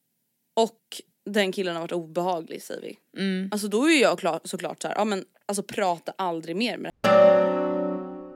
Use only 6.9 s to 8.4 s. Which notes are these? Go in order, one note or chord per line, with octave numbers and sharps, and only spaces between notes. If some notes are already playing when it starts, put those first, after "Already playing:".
F#3 C4 D4